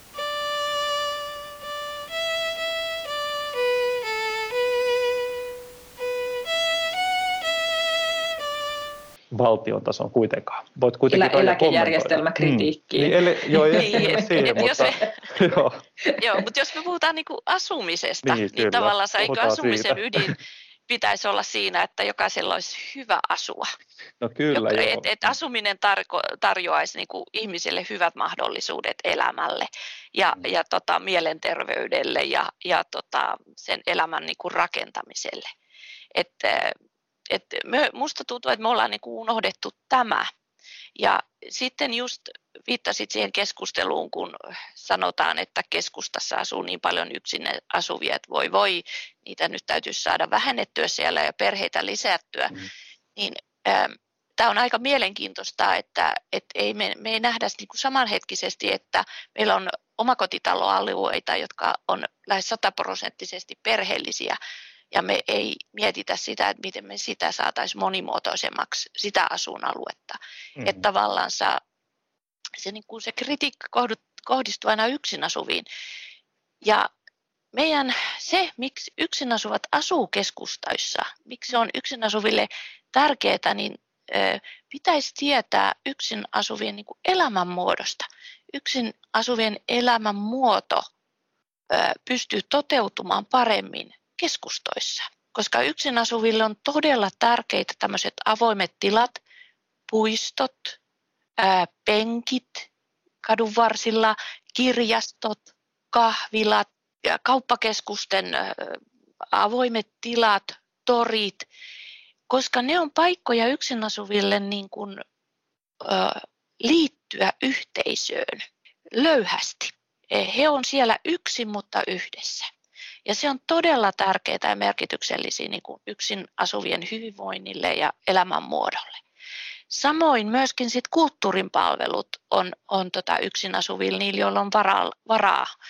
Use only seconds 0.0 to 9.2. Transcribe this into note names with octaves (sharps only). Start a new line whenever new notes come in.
D5
D5
E5
E5
D5
B4
A4
B4
B4
E5
F#5
E5
D5